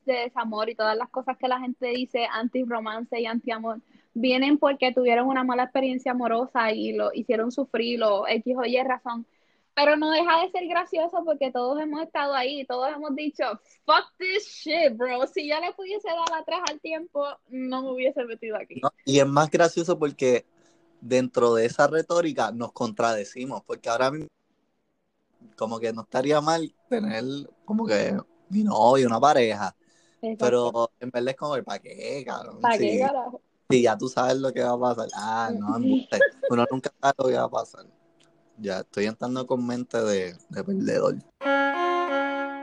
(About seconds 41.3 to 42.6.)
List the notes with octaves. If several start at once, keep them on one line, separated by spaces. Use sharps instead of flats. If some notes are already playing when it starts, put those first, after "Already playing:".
C#4
F4
C#4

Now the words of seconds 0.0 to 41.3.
de desamor y todas las cosas que la gente dice anti-romance y anti-amor vienen porque tuvieron una mala experiencia amorosa y lo hicieron sufrir o X o Y razón. Pero no deja de ser gracioso porque todos hemos estado ahí, todos hemos dicho, fuck this shit, bro. Si yo le pudiese dar atrás al tiempo, no me hubiese metido aquí. y es más gracioso porque dentro de esa retórica nos contradecimos, porque ahora mismo como que no estaría mal tener como que mi novio, una pareja. Pero en verdad es como, ¿para qué, cabrón? ¿Para qué, carajo? Sí, ya tú sabes lo que va a pasar. Ah, no, uno nunca sabe lo que va a pasar. Ya estoy entrando con mente de, de perdedor.